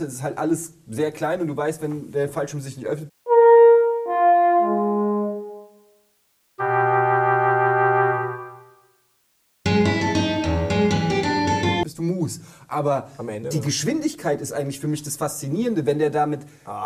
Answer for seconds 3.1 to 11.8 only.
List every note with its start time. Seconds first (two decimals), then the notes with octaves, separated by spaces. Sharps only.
3.29 A#4
4.08 F4
4.61 G#3
6.59 B2 G4
9.66 G#3
9.85 E4
10.01 A4
10.15 D#4
10.44 E2
10.70 G#3
10.91 E3
11.10 G4
11.23 D4
11.47 A4
11.63 F4